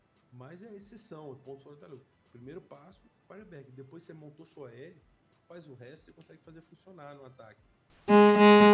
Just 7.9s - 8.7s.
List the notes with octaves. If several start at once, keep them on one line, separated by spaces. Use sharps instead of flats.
G#3
G#3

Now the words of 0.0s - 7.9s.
Mas é exceção, é ponto luta. Primeiro passo, quarterback. Depois você montou sua L, faz o resto, você consegue fazer funcionar no ataque,